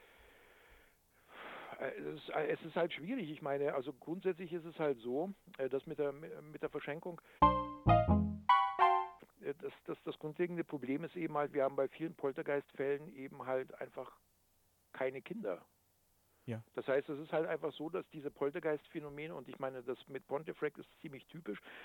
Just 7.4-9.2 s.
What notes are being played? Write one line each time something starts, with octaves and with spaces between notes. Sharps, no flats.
B1 D4 C5 C6
G1 A2 E3 D#5 F5
F2 E3 G#3
G5 B5 C#6 F#6
F#4 F5 G5 A5 C6